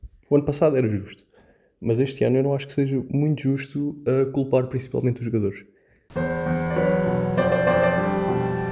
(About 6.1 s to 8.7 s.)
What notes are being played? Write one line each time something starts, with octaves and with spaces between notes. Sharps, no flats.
E2 C5
E2
D5
F#3 B4 C#5
B2
F2 C5 D5
C5 D5
F2 C5 D5
C5 D5
G3
B2